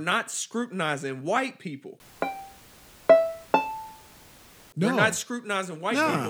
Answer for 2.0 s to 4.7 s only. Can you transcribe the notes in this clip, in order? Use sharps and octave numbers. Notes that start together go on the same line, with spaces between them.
G5
E5
A5